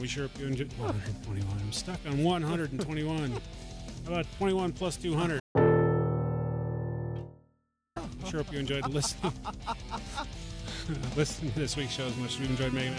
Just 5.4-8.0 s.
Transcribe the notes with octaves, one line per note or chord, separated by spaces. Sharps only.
D#1 A#2 A4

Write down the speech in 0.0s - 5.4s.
We sure hope you enjoyed 121. I'm stuck on 121. How about 21 plus 200?